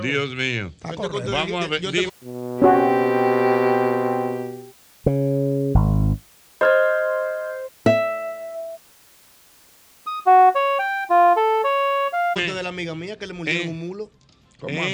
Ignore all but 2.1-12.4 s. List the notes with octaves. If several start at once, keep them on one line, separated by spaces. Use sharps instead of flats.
B2
C4 C#4 F#4 G4
C#3
G#1
C5 D#5 F6 G#6
E5
D#6
F#4
C#5
G5
F4
A4
C#5
F5